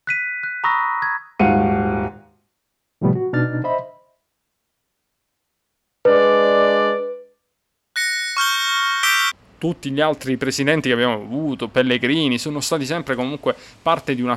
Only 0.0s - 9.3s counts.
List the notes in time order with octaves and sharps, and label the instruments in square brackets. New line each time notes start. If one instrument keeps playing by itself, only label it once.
[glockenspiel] F#6 B6 D#7
F#6
A#5 B5 C#6 D#6 E6 A#6
G#6
[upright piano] D#1 G#2 F#4 F5 C#7 D#7
[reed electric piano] A2 C3 F3 G3 A3 B3
F#4
B2 D4 D#4 F6 A6
C5 D#5 E5 B5
[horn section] G#3 D4 D5 [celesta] B4
[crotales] F#6 A#6 C#7
C#6 F6 G6 G7
D6 E6 G6 B6 D7 G7